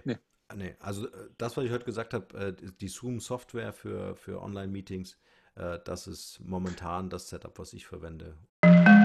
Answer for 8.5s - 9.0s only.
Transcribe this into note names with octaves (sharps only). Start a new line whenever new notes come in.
F3
G#3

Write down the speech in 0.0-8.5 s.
nee. Nee, also äh, das, was ich heute gesagt habe, äh, die Zoom-Software für, für Online-Meetings, äh, das ist momentan das Setup, was ich verwende.